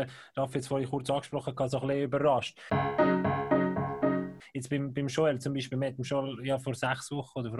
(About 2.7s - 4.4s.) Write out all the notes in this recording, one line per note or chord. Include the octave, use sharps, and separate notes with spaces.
C#2
C#3 F#3 D#4
C#2
C#3 F#3 D#4
C#2
C#3 F#3 D#4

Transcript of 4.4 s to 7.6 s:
Jetzt beim, beim Joel zum Beispiel, wir hatten schon ja, vor sechs Wochen oder vor